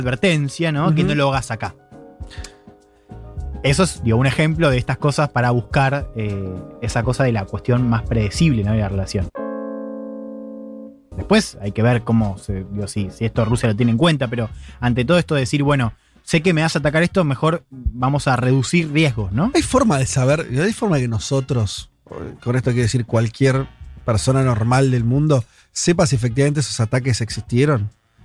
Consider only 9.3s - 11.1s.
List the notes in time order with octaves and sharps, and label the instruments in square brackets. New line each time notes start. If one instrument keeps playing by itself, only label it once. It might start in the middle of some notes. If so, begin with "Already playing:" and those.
[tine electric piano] A3 C#4 C5 C#5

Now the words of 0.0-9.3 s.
advertencia, ¿no? Que no lo hagas acá. Eso es digo, un ejemplo de estas cosas para buscar eh, esa cosa de la cuestión más predecible ¿no? de la relación.